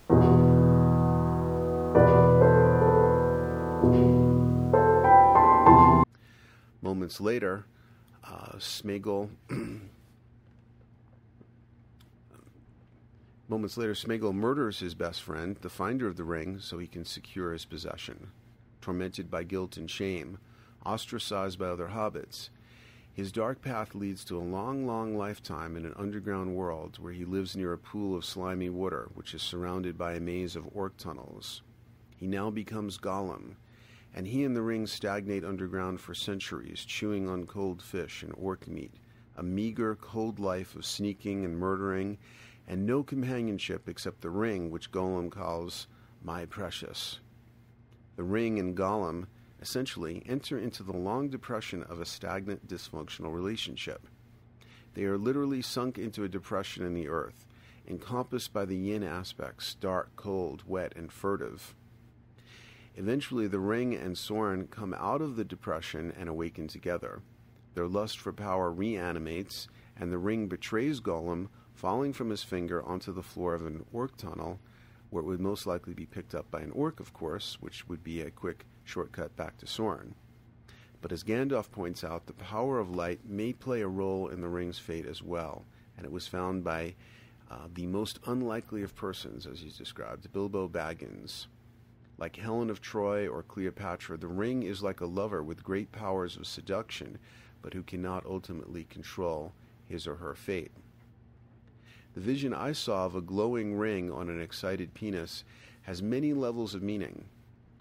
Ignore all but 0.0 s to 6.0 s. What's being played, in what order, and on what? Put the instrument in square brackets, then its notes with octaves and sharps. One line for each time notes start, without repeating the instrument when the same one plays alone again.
[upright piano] E2 B2
E2 B2 B4 D5
A4 C5
A4
B4
E2 B2
A4 C5
G5 B5
A5 C6
E2 C3 E3 A5 C6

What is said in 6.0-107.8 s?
Moments later, uh. Moments later, Smeagol murders his best friend, the finder of the ring, so he can secure his possession. Tormented by guilt and shame, ostracized by other hobbits, his dark path leads to a long, long lifetime in an underground world where he lives near a pool of slimy water, which is surrounded by a maze of orc tunnels. He now becomes Gollum, and he and the ring stagnate underground for centuries, chewing on cold fish and orc meat, a meager, cold life of sneaking and murdering, and no companionship except the ring, which Gollum calls my precious. The ring and Gollum essentially enter into the long depression of a stagnant, dysfunctional relationship. They are literally sunk into a depression in the earth, encompassed by the yin aspects dark, cold, wet, and furtive. Eventually, the ring and Sauron come out of the depression and awaken together. Their lust for power reanimates, and the ring betrays Gollum, falling from his finger onto the floor of an orc tunnel, where it would most likely be picked up by an orc, of course, which would be a quick shortcut back to Sauron. But as Gandalf points out, the power of light may play a role in the ring's fate as well, and it was found by uh, the most unlikely of persons, as he's described, Bilbo Baggins. Like Helen of Troy or Cleopatra, the ring is like a lover with great powers of seduction, but who cannot ultimately control his or her fate. The vision I saw of a glowing ring on an excited penis has many levels of meaning.